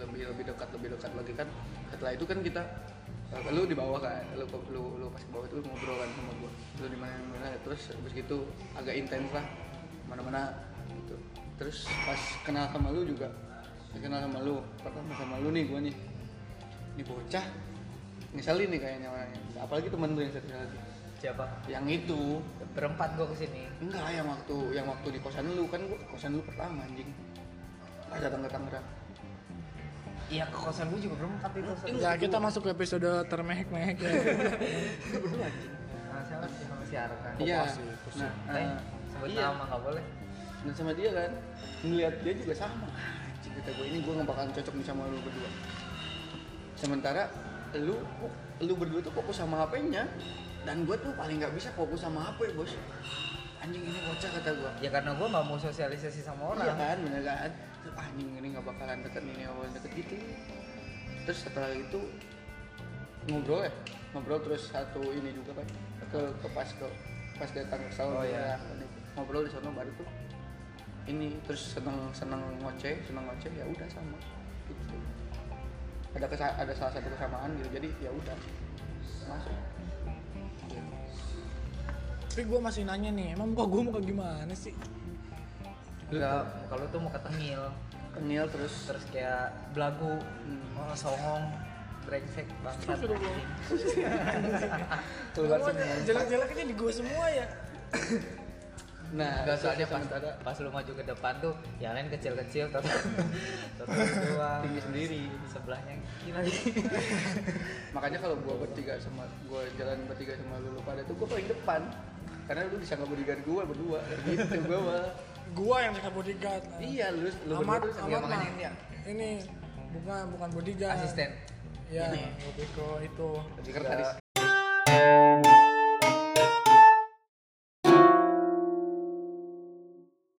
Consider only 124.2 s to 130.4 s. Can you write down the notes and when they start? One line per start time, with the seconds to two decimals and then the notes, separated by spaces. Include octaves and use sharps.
124.36 G4
124.87 D3
125.44 A4
126.02 D#4
126.36 A#4
126.66 A4
127.84 F3 C#4 E4 F#4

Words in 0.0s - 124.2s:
lebih lebih dekat lebih dekat lagi kan. Setelah itu kan kita eh, lu di bawah kan, lu lu lu pas ke bawah itu lu ngobrol kan sama gua. Lu di mana mana terus habis gitu agak intens lah mana-mana gitu. Terus pas kenal sama lu juga kenal sama lu, pertama sama lu nih gua nih. Ini bocah ngeselin nih kayaknya orangnya. Apalagi temen lu yang satu lagi. siapa Yang itu berempat gue ke sini Enggak, yang waktu yang waktu di kosan lu kan gua kosan lu pertama anjing. Pas datang ke Tangerang. iya ke kosan gue juga berempat itu Ya kita masuk ke episode termehek-mehek ya. berdua anjing siapa sih sama si Arkan iya. nah Eh, sebut iya. nama nggak boleh. Dan sama dia kan ngeliat dia juga sama. Anjing, kata gue ini gue gak bakalan cocok nih sama lu berdua. Sementara lu lu berdua tuh fokus sama HP-nya dan gue tuh paling nggak bisa fokus sama HP bos. Anjing ini bocah kata gue ya karena gue nggak mau sosialisasi sama orang. Iya kan, bener kan? Ah, anjing ini nggak bakalan deket ini nggak bakalan deket. Gitu. Terus setelah itu ngobrol ya, ngobrol terus satu ini juga kan ke ke pas ke pas datang ke salon Oh, iya. kan, ngobrol di sana baru tuh. Ini terus seneng seneng ngoceh seneng ngoceh ya udah sama. Gitu. Ada kesa- ada salah satu kesamaan gitu jadi ya udah. Masuk. Tapi gue masih nanya nih, emang muka gue muka gimana sih? Enggak, kalau tuh mau ketengil kenil terus? Terus kayak belagu. Hmm. oh, songong brengsek bangsat. Keluar Semua. Jelek-jeleknya di gue semua ya. nah Enggak itu soalnya pas, sementara pas lu maju ke depan tuh yang lain kecil-kecil total doang. Tinggi sendiri. Sebelahnya gila. Makanya kalau gua bertiga sama gua jalan bertiga sama lu, pada tuh gua paling depan. Karena lu bisa nggak bodyguard gua berdua. Gitu gua Gua yang cakap bodyguard. iya lu lu Amat, berdua amat mah. ini ya. Ini bukan bukan bodyguard. asisten Ya, Ini. ke itu. Sekretaris.